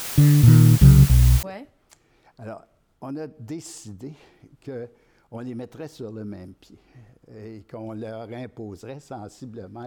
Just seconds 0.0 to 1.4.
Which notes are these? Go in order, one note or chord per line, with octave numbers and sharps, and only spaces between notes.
D3
A#2 D#3
C2 C#3 F#3
B1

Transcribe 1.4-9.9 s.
Oui. Alors, on a décidé qu'on les mettrait sur le même pied et qu'on leur imposerait sensiblement